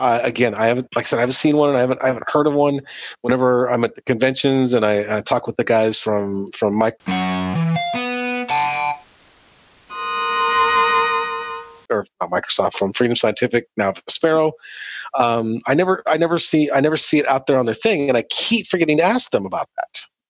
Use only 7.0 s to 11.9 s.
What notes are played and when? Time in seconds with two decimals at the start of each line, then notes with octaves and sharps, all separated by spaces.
7.08 F#2 F#4
7.55 E3
7.76 F5
7.95 B3
8.50 F#5 A5
9.93 A#4 C6 D#6 F#6